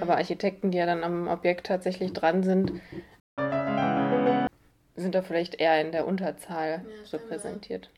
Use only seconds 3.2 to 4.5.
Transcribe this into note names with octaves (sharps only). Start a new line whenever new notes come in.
C#3 D5
C#3 E5
G#3 F5
G5
E3 F#5
C#3
B3
B3 F#5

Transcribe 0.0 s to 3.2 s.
aber Architekten, die ja dann am Objekt tatsächlich dran sind,